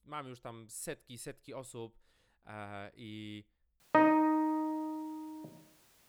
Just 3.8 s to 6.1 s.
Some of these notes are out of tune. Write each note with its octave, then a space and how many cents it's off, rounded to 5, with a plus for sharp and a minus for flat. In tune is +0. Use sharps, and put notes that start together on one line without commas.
D#4 +0 D#5 +0